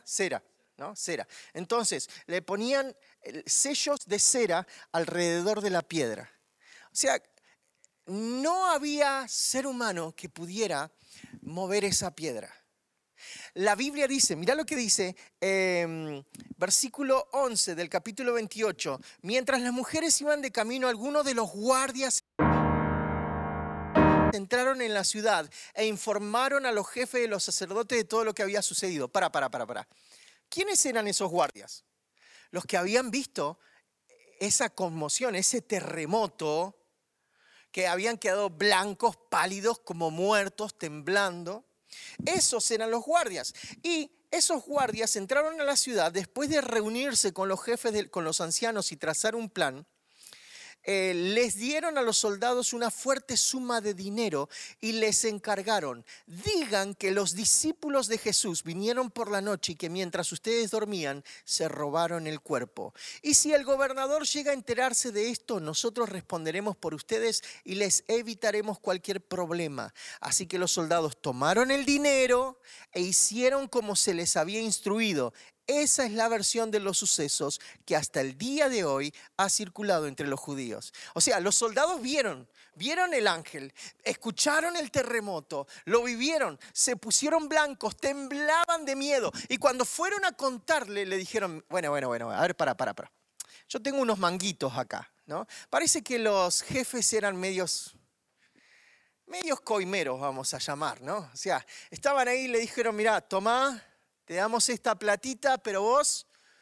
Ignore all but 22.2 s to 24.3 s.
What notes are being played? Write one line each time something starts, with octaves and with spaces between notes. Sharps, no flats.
E1 D#2 D#3
E1 D#2 D#3 G3 D#4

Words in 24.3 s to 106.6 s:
entraron en la ciudad e informaron a los jefes de los sacerdotes de todo lo que había sucedido. Para, para, para, para. ¿Quiénes eran esos guardias? Los que habían visto esa conmoción, ese terremoto, que habían quedado blancos, pálidos, como muertos, temblando. Esos eran los guardias. Y esos guardias entraron a la ciudad después de reunirse con los jefes, con los ancianos y trazar un plan. Eh, les dieron a los soldados una fuerte suma de dinero y les encargaron, digan que los discípulos de Jesús vinieron por la noche y que mientras ustedes dormían se robaron el cuerpo. Y si el gobernador llega a enterarse de esto, nosotros responderemos por ustedes y les evitaremos cualquier problema. Así que los soldados tomaron el dinero e hicieron como se les había instruido. Esa es la versión de los sucesos que hasta el día de hoy ha circulado entre los judíos. O sea, los soldados vieron, vieron el ángel, escucharon el terremoto, lo vivieron, se pusieron blancos, temblaban de miedo. Y cuando fueron a contarle, le dijeron, bueno, bueno, bueno, a ver, para, para, para. Yo tengo unos manguitos acá, ¿no? Parece que los jefes eran medios medios coimeros, vamos a llamar, ¿no? O sea, estaban ahí y le dijeron, mira, toma te damos esta platita, pero vos